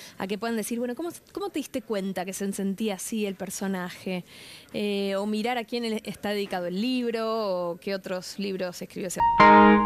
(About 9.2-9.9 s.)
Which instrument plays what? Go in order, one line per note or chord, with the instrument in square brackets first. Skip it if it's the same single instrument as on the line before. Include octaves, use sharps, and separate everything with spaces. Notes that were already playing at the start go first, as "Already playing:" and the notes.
Already playing: [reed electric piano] A#5
[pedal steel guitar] G#3 D#4 A#4 [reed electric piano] C6